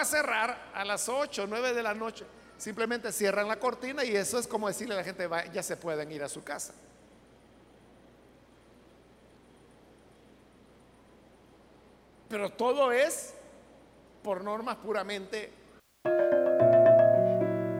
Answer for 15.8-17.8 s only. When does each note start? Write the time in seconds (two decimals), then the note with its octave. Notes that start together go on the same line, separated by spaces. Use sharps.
16.05 F4 D#5
16.19 D5
16.32 C4 D5
16.46 D#5
16.60 A#2 E5
16.73 E5
16.86 A#2 E5
16.99 D#5
17.14 F#3
17.41 E4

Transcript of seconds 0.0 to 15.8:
cerrar a las 8 o 9 de la noche, simplemente cierran la cortina y eso es como decirle a la gente, ya se pueden ir a su casa. Pero todo es por normas puramente